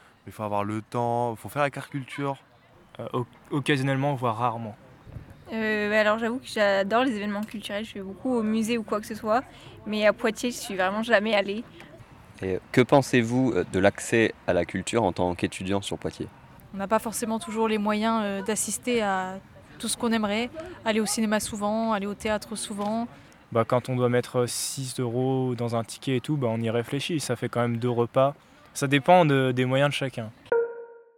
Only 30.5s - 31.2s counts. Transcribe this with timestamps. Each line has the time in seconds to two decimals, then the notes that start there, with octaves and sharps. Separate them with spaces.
30.52 A#4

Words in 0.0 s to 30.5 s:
Mais il faut avoir le temps, il faut faire la carte culture. Euh, occasionnellement, voire rarement. Euh, bah alors j'avoue que j'adore les événements culturels, je vais beaucoup au musée ou quoi que ce soit, mais à Poitiers je suis vraiment jamais allée. Et que pensez-vous euh, de l'accès à la culture en tant qu'étudiant sur Poitiers? On n'a pas forcément toujours les moyens euh, d'assister à tout ce qu'on aimerait. Aller au cinéma souvent, aller au théâtre souvent. Bah, quand on doit mettre 6 euros dans un ticket et tout, bah, on y réfléchit. Ça fait quand même deux repas. Ça dépend de- des moyens de chacun.